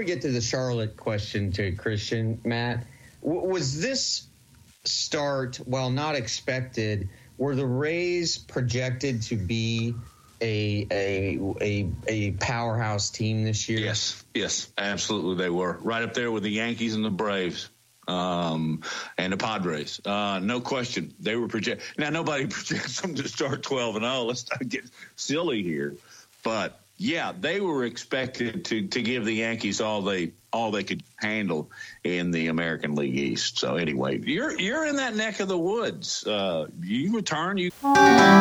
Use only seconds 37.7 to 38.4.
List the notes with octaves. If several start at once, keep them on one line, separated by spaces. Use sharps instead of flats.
C#4
C#4 G4
A#3 F#4
G3 E4 G4